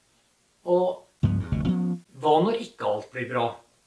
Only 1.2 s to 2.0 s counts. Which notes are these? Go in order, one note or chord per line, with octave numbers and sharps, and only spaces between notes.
C#2 G2 F3 B3
E2 G2
F1 D2 B2
F3 B3 C#4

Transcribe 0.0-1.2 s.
Og